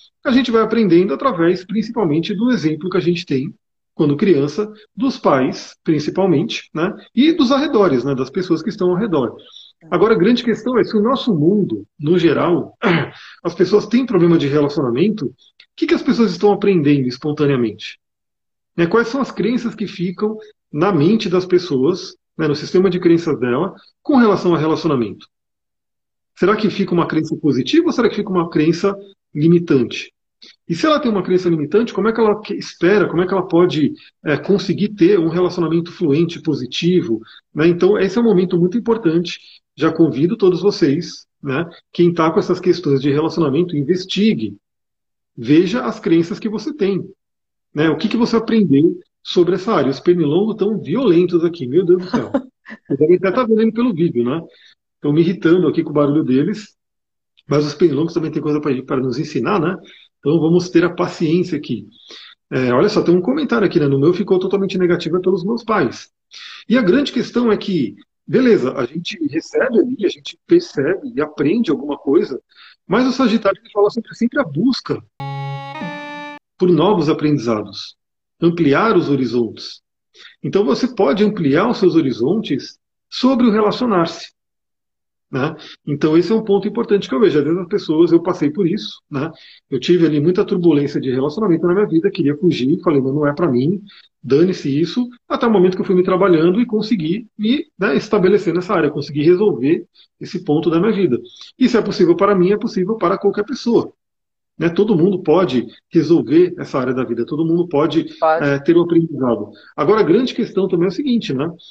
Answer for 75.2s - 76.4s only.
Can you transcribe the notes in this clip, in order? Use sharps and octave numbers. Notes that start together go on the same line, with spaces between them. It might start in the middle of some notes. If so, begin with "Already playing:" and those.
Already playing: C#3 C#4
D#4
E3 D4